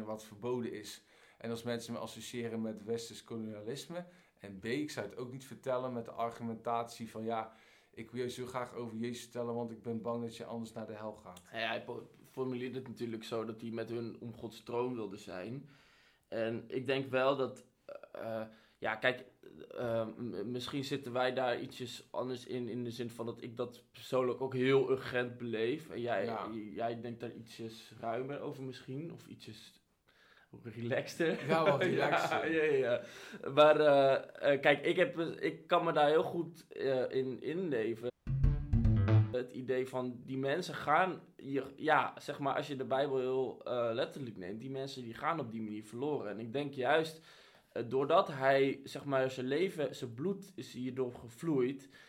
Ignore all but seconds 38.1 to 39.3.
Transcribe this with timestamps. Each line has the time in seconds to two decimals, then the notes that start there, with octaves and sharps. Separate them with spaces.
38.27 C3
38.44 D3
38.73 A#2
38.84 A2
38.96 G2
39.08 A2